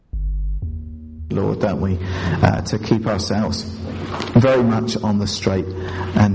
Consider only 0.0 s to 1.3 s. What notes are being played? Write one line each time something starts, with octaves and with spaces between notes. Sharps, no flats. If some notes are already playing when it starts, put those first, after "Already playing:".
G1
D#2